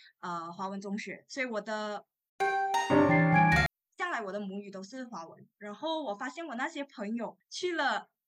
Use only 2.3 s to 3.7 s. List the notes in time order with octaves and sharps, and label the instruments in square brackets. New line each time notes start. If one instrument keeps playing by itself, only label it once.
[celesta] G4 [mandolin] G5
[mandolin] A#5
[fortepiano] C3 C#4 D4
[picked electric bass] E3 [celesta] G5 A6 C7
[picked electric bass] E3 G3 [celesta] G#5 G#6 D7
[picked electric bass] D2 D3 [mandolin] F#4 F5 [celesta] A#6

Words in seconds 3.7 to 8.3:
向来我的母语都是华文。然后我发现我那些朋友去了